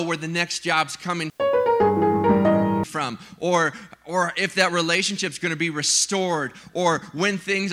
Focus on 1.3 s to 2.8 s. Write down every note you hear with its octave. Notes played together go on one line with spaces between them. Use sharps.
C#5
B4
A#4
G2 G#4
E3
G#4
G2
A#4
G3
E3 D#5